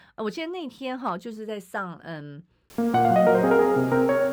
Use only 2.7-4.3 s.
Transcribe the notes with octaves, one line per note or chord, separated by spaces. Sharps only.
A#3
A#2 F#5
F5
F#3
D#5
F#3 A#4
C5
C4 G#4
A#4
C4 G#4
C3
C4 A#4
C#5